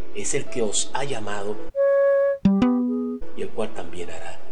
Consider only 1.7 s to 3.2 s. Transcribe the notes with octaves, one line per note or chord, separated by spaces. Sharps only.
C#5
G3 G4
B3
G#4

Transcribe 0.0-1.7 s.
es el que os ha llamado